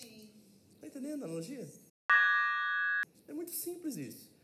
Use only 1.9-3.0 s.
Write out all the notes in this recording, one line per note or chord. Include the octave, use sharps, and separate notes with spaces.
D6 F#6 G#6 A#6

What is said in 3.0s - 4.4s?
É muito simples isso.